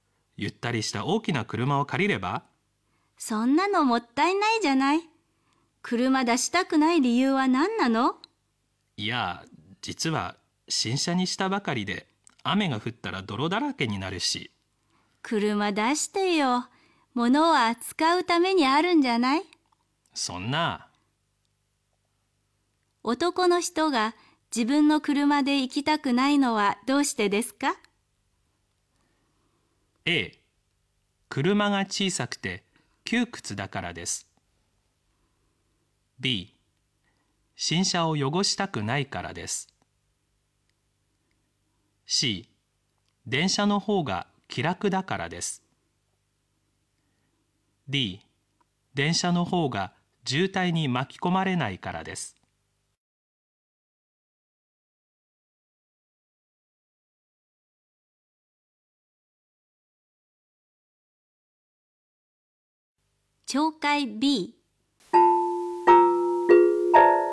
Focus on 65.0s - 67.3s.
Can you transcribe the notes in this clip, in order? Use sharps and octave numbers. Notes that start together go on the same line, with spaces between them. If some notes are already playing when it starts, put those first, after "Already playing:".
F4 A5 B5
F4 B4 G#5 A#5 D6 E6
F4 G#4 B4
B4 C5 D5 E5 A5 A#5